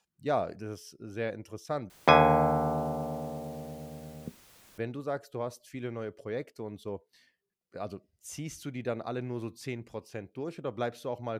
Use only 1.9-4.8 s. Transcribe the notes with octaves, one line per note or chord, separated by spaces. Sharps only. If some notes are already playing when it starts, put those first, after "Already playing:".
D#2 D3 G#5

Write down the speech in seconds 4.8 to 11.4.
Wenn du sagst, du hast viele neue Projekte und so, also ziehst du die dann alle nur so 10% durch oder bleibst du auch mal